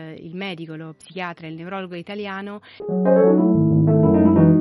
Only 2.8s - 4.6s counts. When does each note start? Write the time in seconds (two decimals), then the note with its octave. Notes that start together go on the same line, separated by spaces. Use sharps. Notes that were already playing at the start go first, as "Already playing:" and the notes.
Already playing: G#4
2.89 F#3
3.05 C#4 C5 D#5
3.16 A4 C#5
3.22 F#3
3.27 D#4 F#4
3.38 A3 E4
3.54 G#1
3.70 G#1
3.87 A3
4.03 F#2 E4
4.14 D#4
4.20 G#3
4.25 E4
4.36 E3 D#4 F#4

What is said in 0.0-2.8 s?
il medico, lo psichiatra, il neurologo italiano